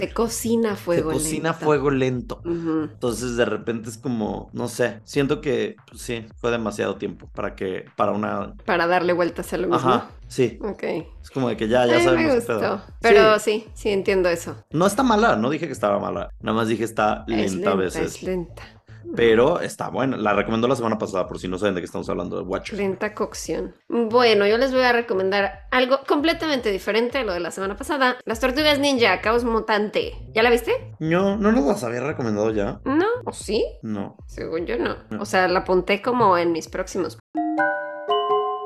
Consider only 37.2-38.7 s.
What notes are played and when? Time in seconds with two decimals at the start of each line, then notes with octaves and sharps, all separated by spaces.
37.35 D#4 F5
37.57 D5 G5 B5 F#6 G6
38.08 G#4 F5 C6 F#7
38.29 G#4 F#5 C6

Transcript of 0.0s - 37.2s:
Se cocina fuego lento. Se cocina fuego lento. Entonces de repente es como, no sé, siento que pues, sí, fue demasiado tiempo para que, para una... Para darle vueltas a lo mismo. Ajá, sí. Ok. Es como de que ya, ya sabemos. Me gustó. Pero sí. sí. entiendo eso. No está mala, no dije que estaba mala. Nada más dije está lenta, a veces. Es lenta pero está buena. La recomendó la semana pasada, por si no saben de qué estamos hablando, de Watcher. Lenta cocción. Bueno, yo les voy a recomendar algo completamente diferente a lo de la semana pasada. Las Tortugas Ninja, Caos Mutante. ¿Ya la viste? No, ¿no nos las había recomendado ya? No, ¿o sí? No. Según yo no. O sea, la apunté como en mis próximos.